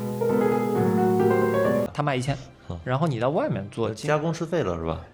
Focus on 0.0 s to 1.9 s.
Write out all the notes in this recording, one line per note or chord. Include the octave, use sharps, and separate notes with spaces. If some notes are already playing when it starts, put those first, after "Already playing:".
Already playing: B2 G#3 B3
A#4
B2 G#3 B3 A4
G#4
G#4
A2 F#3 A#3 F#4
F#4
A2 F#3 A#3 G4
C5
C5
C#5
B2 G#3 B3 D5